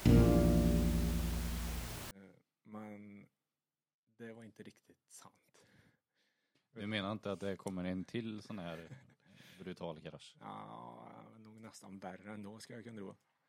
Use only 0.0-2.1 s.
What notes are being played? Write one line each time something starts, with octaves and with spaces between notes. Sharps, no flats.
A#1 E2 A#2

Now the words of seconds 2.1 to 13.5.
Men det var inte riktigt sant. Du menar inte att det kommer en till sån här brutal krasch? Ja, nog nästan värre ändå ska jag kunna tro.